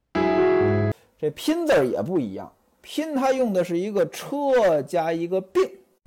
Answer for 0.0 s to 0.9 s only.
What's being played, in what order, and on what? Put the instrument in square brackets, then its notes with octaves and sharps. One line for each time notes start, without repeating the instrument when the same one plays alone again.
[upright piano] F#3 [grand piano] E4 G#4
[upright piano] F#4
G#2